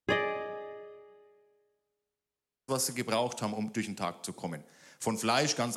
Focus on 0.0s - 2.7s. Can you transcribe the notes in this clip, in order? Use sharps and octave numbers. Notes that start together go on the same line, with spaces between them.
G#4 D5 D#5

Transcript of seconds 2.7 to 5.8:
was sie gebraucht haben, um durch den Tag zu kommen. Von Fleisch ganz